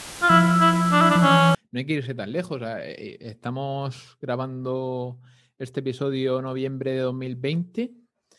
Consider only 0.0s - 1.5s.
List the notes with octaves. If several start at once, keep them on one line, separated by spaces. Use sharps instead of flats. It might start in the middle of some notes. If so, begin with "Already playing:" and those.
F4
F3 E4
E4
D4
E4
D4
F3
E3 C#4